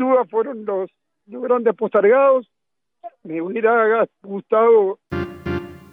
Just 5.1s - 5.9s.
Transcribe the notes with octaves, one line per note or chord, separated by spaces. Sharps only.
F2 C#3 G3 D4 F4
F2 C#3 G3 D4 F4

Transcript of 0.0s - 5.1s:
duda, fueron los, los grandes postergados. Me hubiera gustado